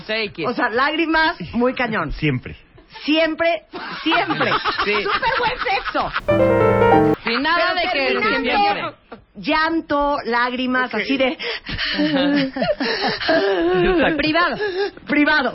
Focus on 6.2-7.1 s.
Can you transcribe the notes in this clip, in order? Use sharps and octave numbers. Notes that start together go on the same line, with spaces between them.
A2 G3 D5
C5
A#4
A2 G3 A4
A4
A#4
D#3 A3 G5